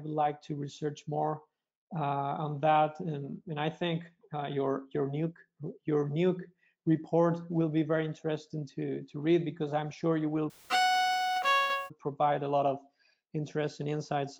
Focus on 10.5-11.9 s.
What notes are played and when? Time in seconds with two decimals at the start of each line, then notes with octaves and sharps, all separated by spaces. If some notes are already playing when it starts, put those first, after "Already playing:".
10.71 F#5
11.44 C#5